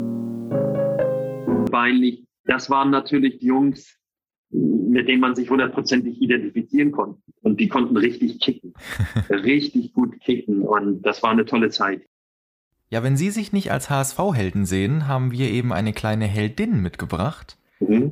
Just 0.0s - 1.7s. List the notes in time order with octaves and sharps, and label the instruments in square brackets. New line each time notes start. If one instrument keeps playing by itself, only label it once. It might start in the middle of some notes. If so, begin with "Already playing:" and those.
Already playing: [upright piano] A#2 G3 A#3 C#4
C3 D#3 G#3 C4 C#5
C#5
C5
A#2 F3 G#3 B3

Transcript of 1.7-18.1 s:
Beinlich. Das waren natürlich Jungs, mit denen man sich hundertprozentig identifizieren konnte. Und die konnten richtig kicken, richtig gut kicken. Und das war eine tolle Zeit. Ja, wenn Sie sich nicht als HSV-Helden sehen, haben wir eben eine kleine Heldin mitgebracht. Mhm.